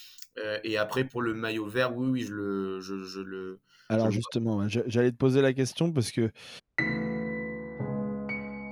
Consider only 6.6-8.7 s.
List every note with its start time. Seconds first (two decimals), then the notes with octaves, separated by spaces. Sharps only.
6.78 D2 C#3 E3 B3 B6
7.79 C#2 C#3 G#3 B3
8.29 C#7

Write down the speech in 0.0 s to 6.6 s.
Euh, et après pour le maillot vert, oui, oui, je le, je, je le. Alors justement, j'allais te poser la question parce que